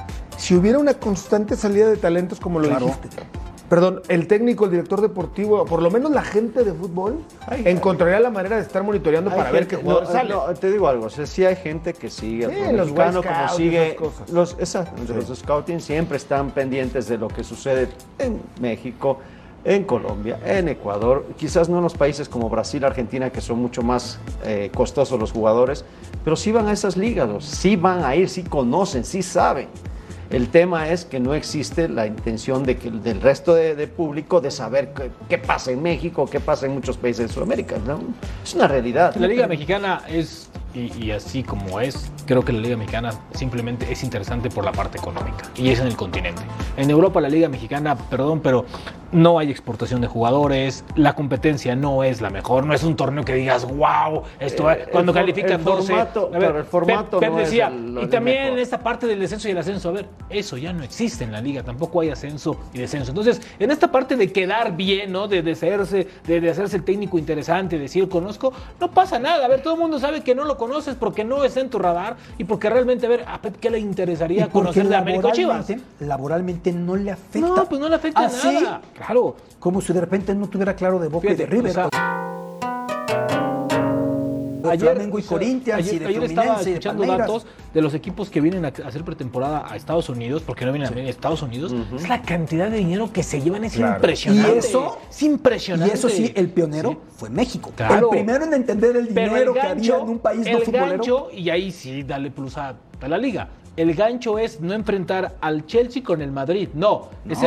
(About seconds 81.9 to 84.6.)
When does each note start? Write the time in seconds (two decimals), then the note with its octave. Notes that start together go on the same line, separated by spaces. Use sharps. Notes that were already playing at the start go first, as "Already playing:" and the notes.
81.92 F3 F4 G4 A#4 B4
82.62 B3
82.89 D5 D#5
83.08 B2 A3
83.29 C#3 F3 G3 C4 D4
83.70 F#2 A#2 C#3 D#4